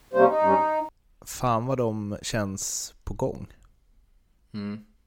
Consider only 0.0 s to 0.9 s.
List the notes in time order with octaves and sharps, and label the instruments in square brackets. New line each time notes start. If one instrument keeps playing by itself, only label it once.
[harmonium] C3 G3 A#3 C#4 C5
D#4
G2 G3 C#4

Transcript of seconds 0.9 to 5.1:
fan vad de känns på gång. Mm.